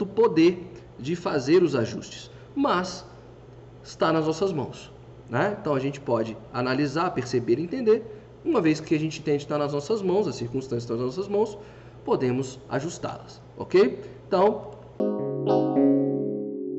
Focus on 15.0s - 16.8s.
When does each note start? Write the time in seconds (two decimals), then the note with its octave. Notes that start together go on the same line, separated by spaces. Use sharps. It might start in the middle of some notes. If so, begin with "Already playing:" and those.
Already playing: G#3 C4 D#4 F#4
15.19 C#3
15.47 G#3 C4 D#4 F#4
15.76 C#3